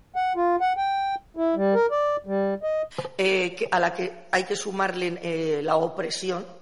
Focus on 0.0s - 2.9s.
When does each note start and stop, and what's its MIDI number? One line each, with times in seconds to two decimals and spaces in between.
0.16 0.33 78
0.36 0.56 65
0.61 0.73 78
0.77 1.15 79
1.37 1.55 64
1.55 1.74 55
1.75 1.86 70
1.91 2.17 74
2.26 2.54 55
2.63 2.82 75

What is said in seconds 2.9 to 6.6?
eh, a la que hay que sumarle eh, la opresión,